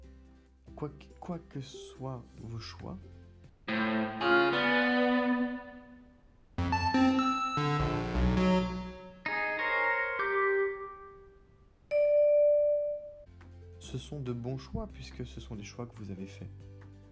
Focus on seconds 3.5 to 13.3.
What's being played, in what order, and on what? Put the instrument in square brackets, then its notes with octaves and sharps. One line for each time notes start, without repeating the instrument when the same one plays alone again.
[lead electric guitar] A2 [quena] C5
[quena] F4 [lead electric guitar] G#4 C#5
[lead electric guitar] B3 [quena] D5
[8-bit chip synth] F2
A5
C4
E6
D3
A#1
B1
F#3
[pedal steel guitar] D#4 G#4
A#4 C5 C#5 A#5
G4 D6 G6
[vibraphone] D5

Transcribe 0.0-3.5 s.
Quoi que, quoi que soient vos choix,